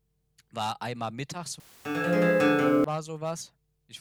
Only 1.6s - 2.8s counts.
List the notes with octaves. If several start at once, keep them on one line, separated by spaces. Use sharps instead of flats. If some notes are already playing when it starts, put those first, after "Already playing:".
D3
E3
F3
G#3
E3
D3
C3